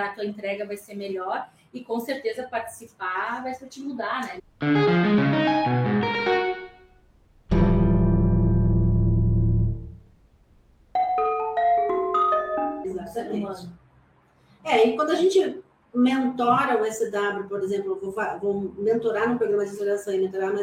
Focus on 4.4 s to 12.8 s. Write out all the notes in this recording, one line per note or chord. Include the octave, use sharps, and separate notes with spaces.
D3
G#4
F3
G#3
C#3
D#4
G#5
B2
G#2
A#4
A#4
F#4
D1 E3 F3 G3
F#5
A4
A5
F5
G#4
F#4
D#6
D#5
D4